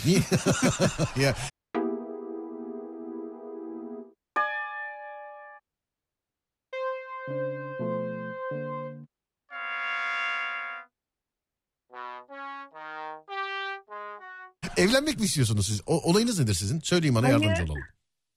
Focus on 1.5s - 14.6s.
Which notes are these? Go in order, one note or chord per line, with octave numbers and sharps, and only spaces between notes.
A#3 B3 E4 G4 G#4
D5 G#5
C5
C#3 D4
B2 F3 A3
D3 A#3
B3 C4 C#5 F5
B2
C#4
D#3
G4
G#3
F#4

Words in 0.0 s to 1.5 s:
Niye? ya